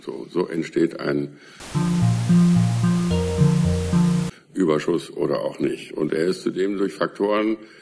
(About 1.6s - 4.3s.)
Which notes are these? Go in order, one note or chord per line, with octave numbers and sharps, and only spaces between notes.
D3 F3
A#2
F3
A#2
F3
F2 A#4
D3 F3
F2
D3 F3